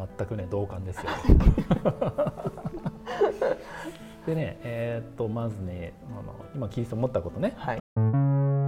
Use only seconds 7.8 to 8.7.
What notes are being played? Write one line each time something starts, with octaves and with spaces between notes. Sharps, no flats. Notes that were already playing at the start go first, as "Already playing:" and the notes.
A2
C#3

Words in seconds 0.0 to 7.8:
全くね同感ですよでねえーっとまずねあの今聞いて思ったことね、はい。